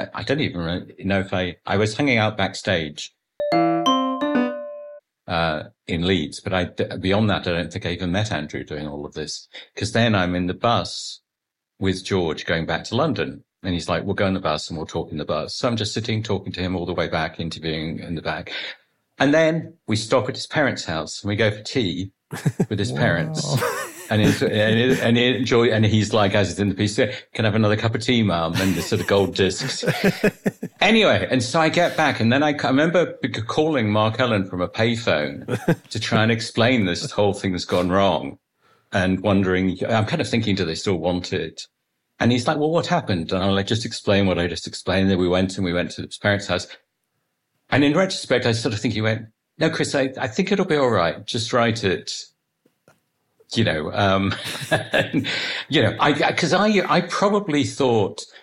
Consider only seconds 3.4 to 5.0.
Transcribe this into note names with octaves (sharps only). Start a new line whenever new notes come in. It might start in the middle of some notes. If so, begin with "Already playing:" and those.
Already playing: D5
E3 F5
C4 C6
D4 D5
B3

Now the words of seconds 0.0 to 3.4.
I don't even know if I, I was hanging out backstage,